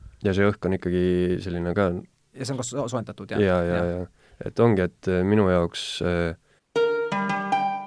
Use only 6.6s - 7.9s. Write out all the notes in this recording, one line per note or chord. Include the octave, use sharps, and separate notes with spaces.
A#4
G3
G3
G5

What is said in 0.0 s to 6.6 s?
ja see õhk on ikkagi selline ka ja see on ka so soojendatud, jah? ja, ja, ja, ja., et ongi, et äh, minu jaoks äh,